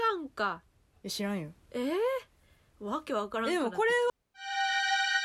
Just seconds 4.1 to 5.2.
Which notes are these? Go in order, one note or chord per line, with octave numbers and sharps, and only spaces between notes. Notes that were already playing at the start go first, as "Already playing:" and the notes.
G5 F#6 A#6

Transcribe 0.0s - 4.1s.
うんか。や知らんよ。えー、わけわからんでもこれ